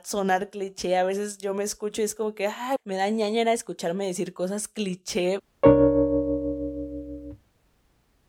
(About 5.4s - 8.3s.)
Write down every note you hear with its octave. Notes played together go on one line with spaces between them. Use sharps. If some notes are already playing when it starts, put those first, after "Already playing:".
C2 D4 A#4 C#5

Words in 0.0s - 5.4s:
sonar cliché. A veces yo me escucho y es como que me da ñañera escucharme decir cosas cliché,